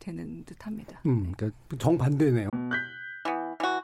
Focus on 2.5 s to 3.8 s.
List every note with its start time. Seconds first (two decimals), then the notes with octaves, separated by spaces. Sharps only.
2.53 B2
2.71 F#6 G6 B6
3.25 E3 B3
3.60 E3 F#4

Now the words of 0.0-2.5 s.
되는 듯합니다. 음, 그러니까 정반대네요,